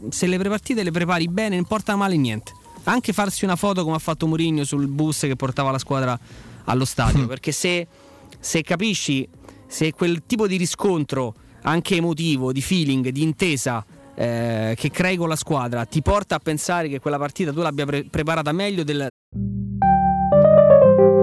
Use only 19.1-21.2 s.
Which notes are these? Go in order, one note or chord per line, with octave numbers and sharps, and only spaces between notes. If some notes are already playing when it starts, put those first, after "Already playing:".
C2 A#2 G3
D2 D3 F#3 G5
F2 D3 G3 D5
D#5
D5
C#5
G#2 E3 G3 C5
G4